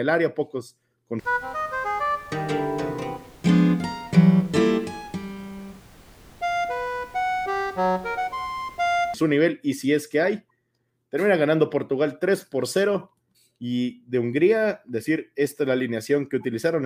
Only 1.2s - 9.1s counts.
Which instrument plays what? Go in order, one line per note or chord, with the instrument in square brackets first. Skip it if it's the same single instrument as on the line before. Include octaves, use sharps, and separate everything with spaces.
[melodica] B4
C4
D#5
C5
G#4
D5
[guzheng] D#3 G3 D#5 E5 A5
D3 G3 A#3 E4 E5 F5
E2 C3 F3 B4
B3 C4
[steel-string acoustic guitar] F3 G#3 B3 D4
F5 A#5
E3 F#3 G3
G3 A#3 E4 F4 G4 A4
G#5
G3
[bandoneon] F5
B4
F#5
G4
F#3
A#4
F#5
C6
F5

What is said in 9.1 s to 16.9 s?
su nivel. Y si es que hay, termina ganando Portugal 3 por 0. Y de Hungría, decir, esta es la alineación que utilizaron